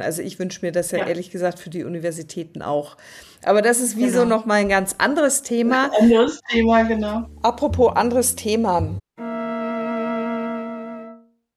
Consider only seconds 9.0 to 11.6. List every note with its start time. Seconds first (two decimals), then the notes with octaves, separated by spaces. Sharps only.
9.19 A#3 E5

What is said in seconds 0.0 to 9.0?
Also ich wünsche mir das ja, ja ehrlich gesagt für die Universitäten auch. Aber das ist wie genau. so noch mal ein ganz anderes Thema. Ein anderes Thema, genau. Apropos anderes Thema.